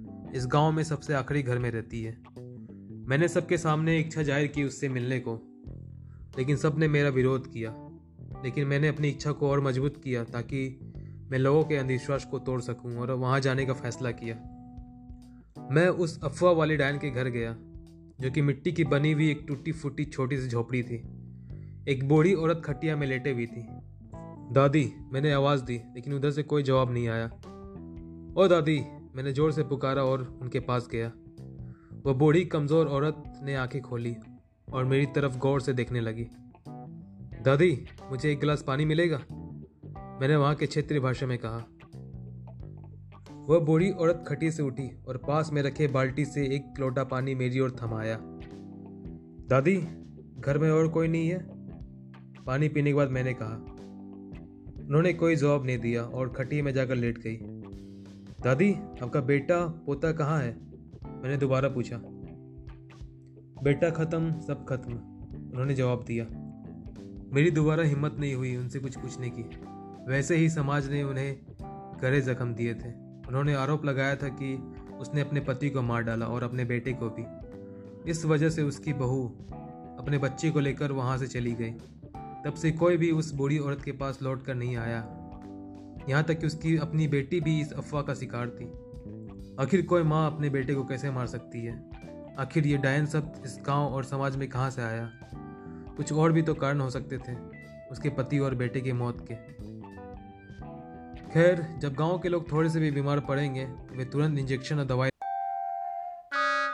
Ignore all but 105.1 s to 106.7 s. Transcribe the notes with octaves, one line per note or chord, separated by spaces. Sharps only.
F5 G5
C#4 D5 D#6 F#6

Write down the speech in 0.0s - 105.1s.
इस गाँव में सबसे आखिरी घर में रहती है। मैंने सबके सामने इच्छा ज़ाहिर की उससे मिलने को, लेकिन सबने मेरा विरोध किया। लेकिन मैंने अपनी इच्छा को और मज़बूत किया ताकि मैं लोगों के अंधविश्वास को तोड़ सकूँ और वहाँ जाने का फैसला किया। मैं उस अफवाह वाली डायन के घर गया, जो कि मिट्टी की बनी हुई एक टूटी फूटी छोटी सी झोपड़ी थी। एक बूढ़ी औरत खटिया में लेटे हुई थी। दादी, मैंने आवाज़ दी, लेकिन उधर से कोई जवाब नहीं आया। ओ दादी, मैंने ज़ोर से पुकारा और उनके पास गया। वह बूढ़ी कमज़ोर औरत ने आँखें खोली और मेरी तरफ़ गौर से देखने लगी। दादी, मुझे एक गिलास पानी मिलेगा? मैंने वहाँ के क्षेत्रीय भाषा में कहा। वह बूढ़ी औरत खटी से उठी और पास में रखे बाल्टी से एक लोटा पानी मेरी ओर थमाया। दादी, घर में और कोई नहीं है? पानी पीने के बाद मैंने कहा। उन्होंने कोई जवाब नहीं दिया और खटिए में जाकर लेट गई। दादी, आपका बेटा, पोता कहाँ है? मैंने दोबारा पूछा। बेटा ख़त्म, सब खत्म, उन्होंने जवाब दिया। मेरी दोबारा हिम्मत नहीं हुई उनसे कुछ पूछने की। वैसे ही समाज ने उन्हें गहरे जख्म दिए थे। उन्होंने आरोप लगाया था कि उसने अपने पति को मार डाला और अपने बेटे को भी। इस वजह से उसकी बहू अपने बच्चे को लेकर वहाँ से चली गई। तब से कोई भी उस बूढ़ी औरत के पास लौट कर नहीं आया। यहाँ तक कि उसकी अपनी बेटी भी इस अफवाह का शिकार थी। आखिर कोई माँ अपने बेटे को कैसे मार सकती है? आखिर ये डायन शब्द इस गाँव और समाज में कहाँ से आया? कुछ और भी तो कारण हो सकते थे, उसके पति और बेटे की मौत के। खैर, जब गाँव के लोग थोड़े से भी बीमार पड़ेंगे, वे तुरंत इंजेक्शन और दवाई